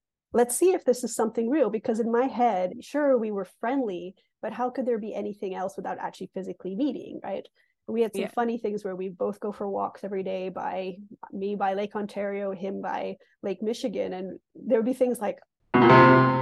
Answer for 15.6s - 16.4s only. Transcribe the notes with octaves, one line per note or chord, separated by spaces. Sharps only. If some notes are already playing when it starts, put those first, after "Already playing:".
B2
A#2
C3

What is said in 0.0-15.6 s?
let's see if this is something real. Because in my head, sure, we were friendly, but how could there be anything else without actually physically meeting right we had some yeah. funny things where we both go for walks every day by me by lake ontario him by lake michigan and there would be things like